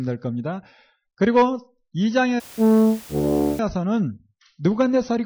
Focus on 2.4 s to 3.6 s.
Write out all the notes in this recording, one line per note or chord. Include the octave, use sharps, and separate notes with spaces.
A3
D2 D3